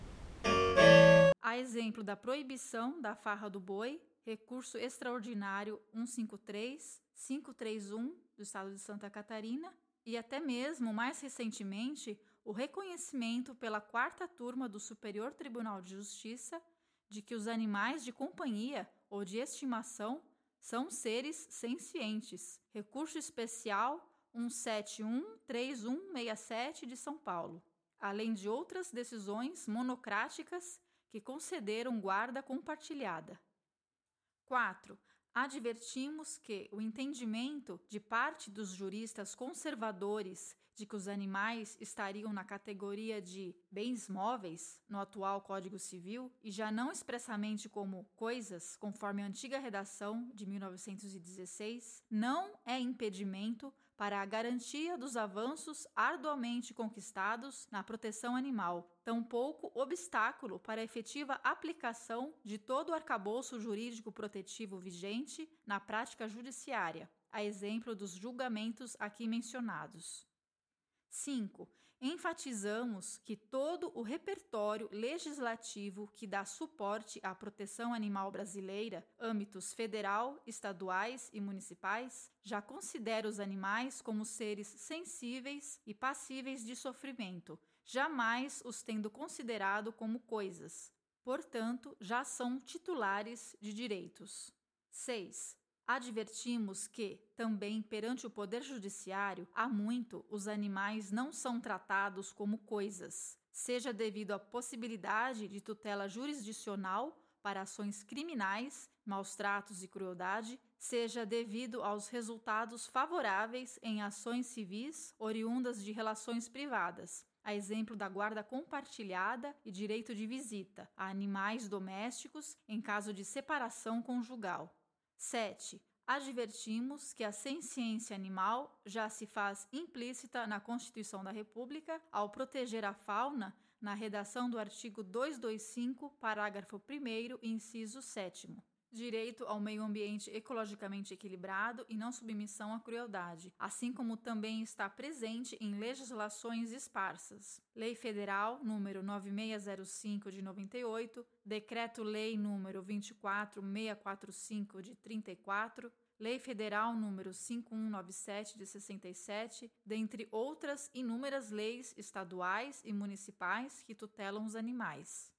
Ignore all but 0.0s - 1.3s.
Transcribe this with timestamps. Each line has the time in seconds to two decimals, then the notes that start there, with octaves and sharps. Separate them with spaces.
0.44 F#2 A#3
0.77 E3 G3 A3 C#5